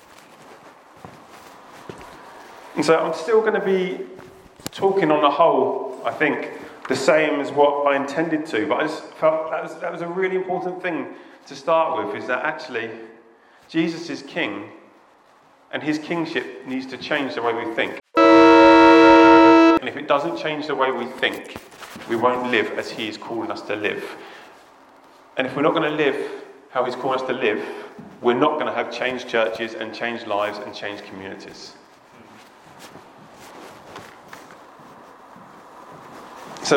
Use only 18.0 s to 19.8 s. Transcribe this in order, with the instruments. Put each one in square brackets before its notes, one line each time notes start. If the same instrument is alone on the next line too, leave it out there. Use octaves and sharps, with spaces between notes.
[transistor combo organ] E4 [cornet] A#4 [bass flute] C#5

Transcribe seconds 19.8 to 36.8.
And if it doesn't change the way we think, we won't live as he is calling us to live. And if we're not going to live how he's calling us to live, we're not going to have changed churches and changed lives and changed communities. So,